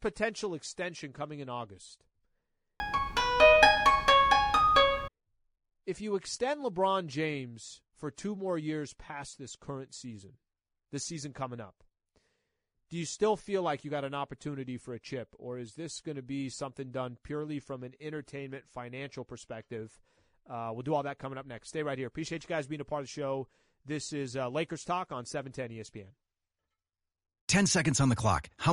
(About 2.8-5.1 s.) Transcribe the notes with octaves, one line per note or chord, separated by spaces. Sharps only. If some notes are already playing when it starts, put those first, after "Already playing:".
Already playing: G#5
C#6
B4
D#5
G#5
C#6
C#5
G#5
D#6
C#5